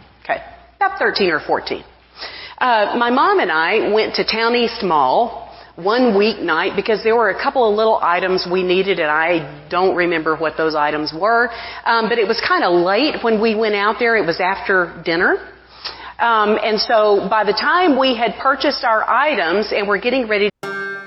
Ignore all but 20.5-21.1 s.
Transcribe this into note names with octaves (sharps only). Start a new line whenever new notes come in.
G3